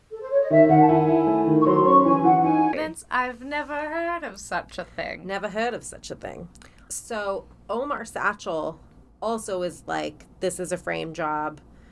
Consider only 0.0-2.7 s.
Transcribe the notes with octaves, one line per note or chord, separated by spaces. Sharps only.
A4
C5
C#5
D#5
D#3 E5
D#3 F#5
A5
E4 G#5
E4
A3
D#3
C#6
F#3 C6
C#4 C#6
E3 G#5
E3 F#5
D#4 G#5